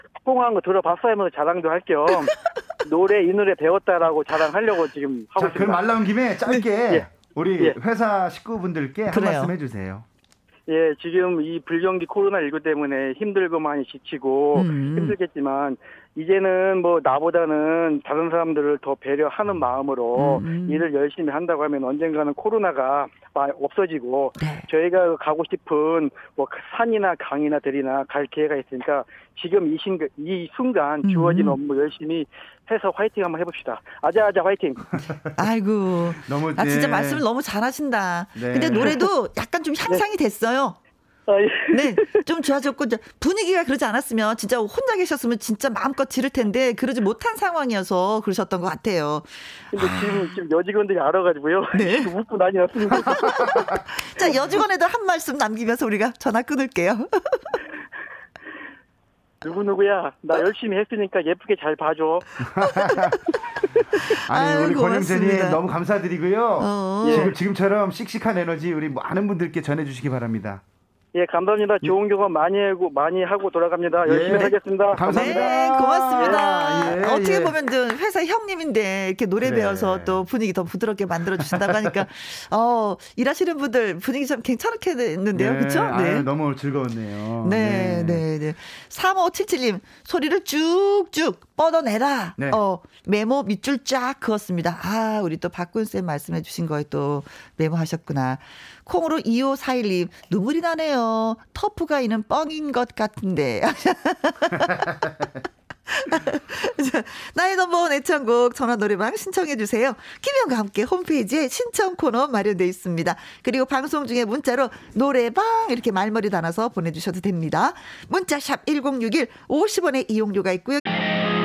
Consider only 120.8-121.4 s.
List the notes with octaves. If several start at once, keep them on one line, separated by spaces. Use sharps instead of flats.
G#2 F3 G5
F5
D#5 G5
F4 G#4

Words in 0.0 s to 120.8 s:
통화한 거 들어봤어야 하면서 자랑도 할 겸 노래 이 노래 배웠다라고 자랑하려고 지금 하고 자, 있습니다. 그럼 말 나온 김에 짧게 예. 우리 예. 회사 식구분들께 한 그래요. 말씀 해주세요. 예, 지금 이 불경기 코로나19 때문에 힘들고 많이 지치고 음. 힘들겠지만 이제는 뭐 나보다는 다른 사람들을 더 배려하는 마음으로 음. 일을 열심히 한다고 하면 언젠가는 코로나가 없어지고 네. 저희가 가고 싶은 뭐 산이나 강이나 들이나 갈 기회가 있으니까 지금 이, 신, 이 순간 음. 주어진 음. 업무 열심히 해서 화이팅 한번 해봅시다. 아자아자 화이팅. 아이고. 너무 아 진짜 네. 말씀을 너무 잘하신다. 네. 근데 노래도 약간 좀 향상이 네. 됐어요. 아, 예. 네, 좀 좋아졌고 분위기가 그러지 않았으면 진짜 혼자 계셨으면 진짜 마음껏 지를 텐데 그러지 못한 상황이어서 그러셨던 것 같아요. 근데 아. 지금 지금 여직원들이 알아가지고요. 네. 웃고 난리 났습니다. 자, 여직원애들 한 말씀 남기면서 우리가 전화 끊을게요. 누구누구야, 나 열심히 했으니까 예쁘게 잘 봐줘. 아니 아유, 우리 권영재님 너무 감사드리고요. 어. 지금 지금처럼 씩씩한 에너지 우리 많은 분들께 전해주시기 바랍니다. 예, 감사합니다. 좋은 경험 많이 하고 많이 하고 돌아갑니다. 열심히 예. 하겠습니다. 감사합니다. 네, 고맙습니다. 예, 예, 어떻게 예. 보면 회사 형님인데 이렇게 노래. 배워서 또 분위기 더 부드럽게 만들어 주신다고 하니까 어, 일하시는 분들 분위기 좀 괜찮게 됐는데요. 네. 그렇죠? 네. 너무 즐거웠네요. 네, 네, 네. 네. 3577님 소리를 쭉쭉 뻗어내라. 네. 어, 메모 밑줄 쫙 그었습니다. 아, 우리 또 박군 쌤 말씀해 주신 거에 또 메모하셨구나. 콩으로 2541님, 눈물이 나네요. 터프가 있는 뻥인 것 같은데. 나의 넘버원 애창곡 전화 노래방 신청해 주세요. 김현과 함께 홈페이지에 신청 코너 마련되어 있습니다. 그리고 방송 중에 문자로 노래방 이렇게 말머리 달아서 보내주셔도 됩니다. 문자샵 1061 50원의 이용료가 있고요.